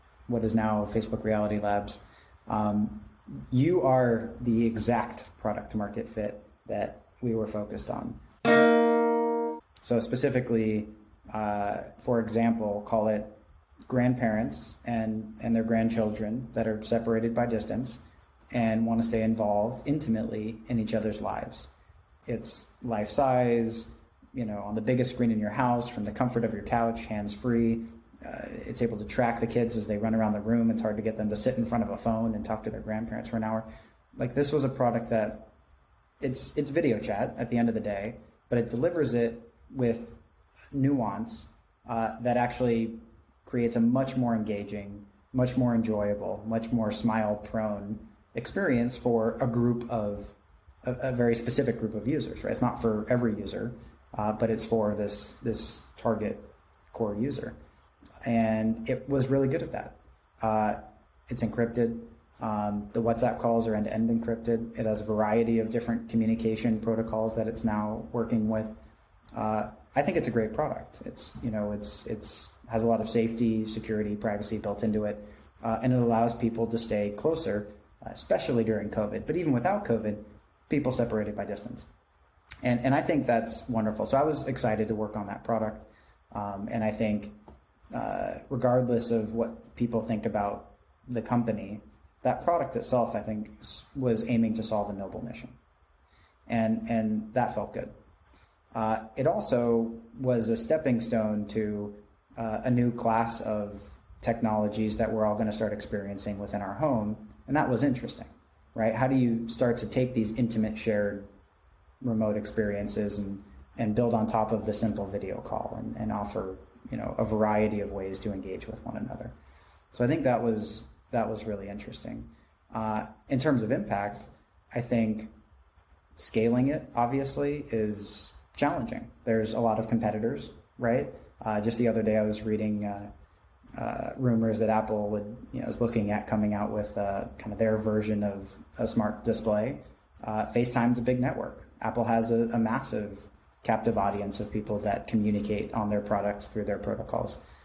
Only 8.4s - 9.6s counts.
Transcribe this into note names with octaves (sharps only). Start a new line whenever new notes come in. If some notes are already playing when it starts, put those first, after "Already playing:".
A#3 D#4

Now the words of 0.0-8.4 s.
what is now Facebook Reality Labs, um, you are the exact product market fit that we were focused on.